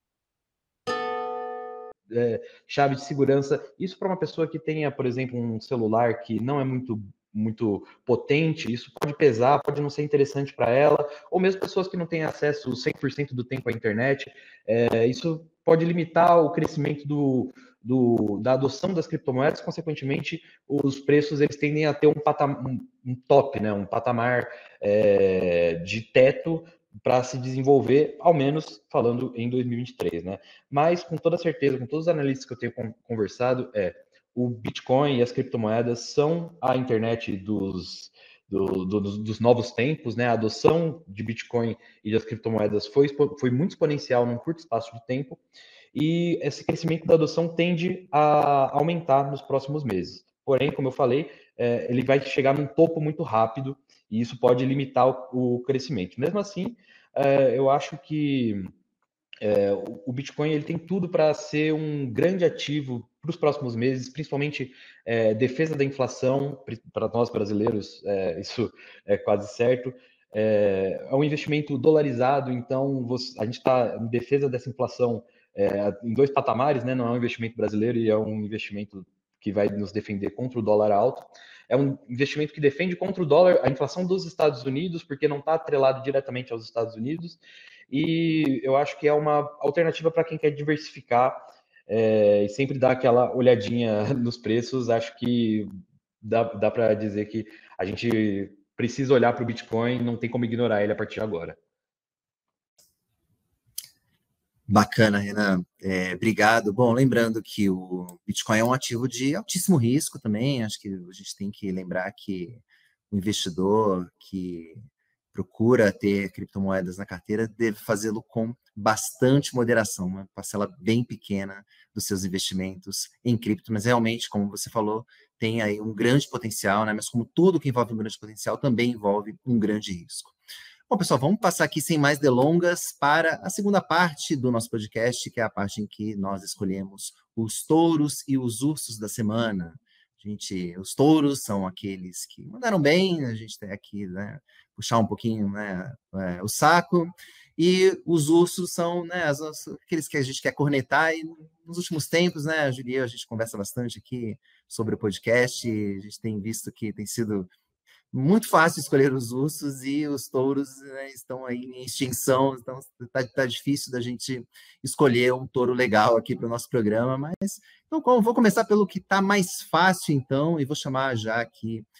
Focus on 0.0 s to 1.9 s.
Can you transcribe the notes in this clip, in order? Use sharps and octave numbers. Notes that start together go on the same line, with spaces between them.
B3 A4